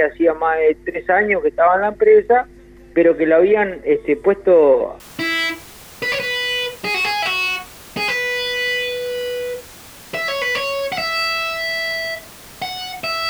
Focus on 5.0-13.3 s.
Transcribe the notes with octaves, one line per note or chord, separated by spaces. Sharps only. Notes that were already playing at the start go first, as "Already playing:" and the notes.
E4
B4
C#5
B4
G#4
F#4
G#4
E4
F#4
G#4
B4
E5
C#5
B4
C#5
F#5
E5
F#5
E5